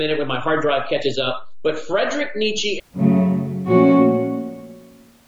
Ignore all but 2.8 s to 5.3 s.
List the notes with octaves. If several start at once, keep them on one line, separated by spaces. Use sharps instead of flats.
F#2 C#3 F#3 A3
A#2 F3 A3 C#4 F#4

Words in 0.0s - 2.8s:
minute when my hard drive catches up. But Frederick Nietzsche